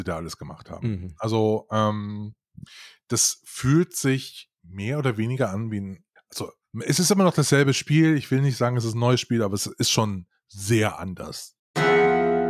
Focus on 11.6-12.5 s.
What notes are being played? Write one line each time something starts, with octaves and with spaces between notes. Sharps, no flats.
E2 F3 E5 F#5